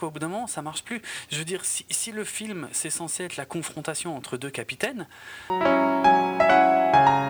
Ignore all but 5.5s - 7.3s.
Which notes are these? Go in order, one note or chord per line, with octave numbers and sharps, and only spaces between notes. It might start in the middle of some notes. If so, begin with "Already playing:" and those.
Already playing: F#3 A#5
C#4 E4
F#3 G#5
E5
C#4 E4 F#5
C#3 G#5
A#5